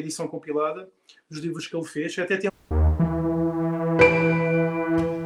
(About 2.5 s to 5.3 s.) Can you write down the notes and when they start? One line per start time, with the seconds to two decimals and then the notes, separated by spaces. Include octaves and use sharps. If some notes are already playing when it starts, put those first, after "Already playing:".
2.71 D#2
2.99 E3
3.99 B4 D7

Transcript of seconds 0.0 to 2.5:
edição compilada dos livros que ele fez. Até tem